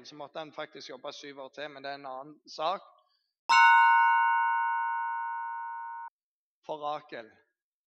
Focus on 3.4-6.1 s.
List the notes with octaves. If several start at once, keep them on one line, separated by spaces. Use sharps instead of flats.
A#5 C6 E6 F#6 C#7 F7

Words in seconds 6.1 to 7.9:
For Rakel.